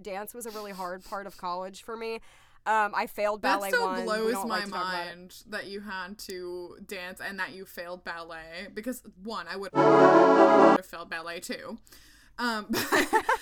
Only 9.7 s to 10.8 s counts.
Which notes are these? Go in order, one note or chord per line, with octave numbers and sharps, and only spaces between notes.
D3 F#3 A3 C#4 E4 A4
G#4
F#4
F4
G4
G#4
G4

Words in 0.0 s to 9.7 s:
Dance was a really hard part of college for me. Um, I failed that ballet still one. Blows my like to talk about it. mind that you had to dance and that you failed ballet because one, I would